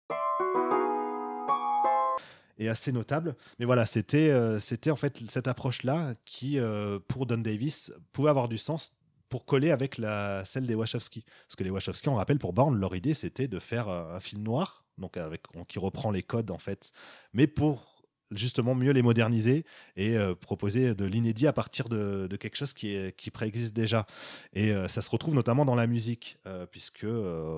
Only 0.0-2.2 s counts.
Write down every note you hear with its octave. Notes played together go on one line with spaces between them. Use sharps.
D5 E5 C6
F#4
B3 E4 F#4
D#4 G#4 F5
G#5 C#6 D6
C5 E5 A5